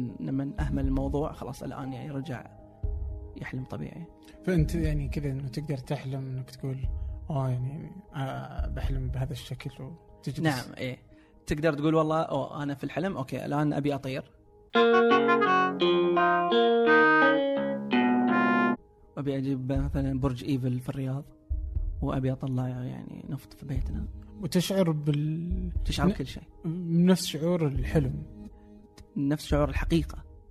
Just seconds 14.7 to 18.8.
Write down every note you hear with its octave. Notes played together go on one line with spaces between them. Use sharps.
A#3 F4
F#4
C#3 F#4
F4
G#4
F#2 F#4
F3
D#4 F4
A#3
D#3 D#4
C#4
C#2
B2
C#2 F4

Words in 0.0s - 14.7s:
لما اهمل الموضوع خلاص الآن يعني رجع يحلم طبيعي. فأنت يعني كذا إنه تقدر تحلم إنك تقول آه يعني آه بحلم بهذا الشكل. وتجلس. نعم إيه. تقدر تقول والله أوه أنا في الحلم أوكي الآن أبي أطير.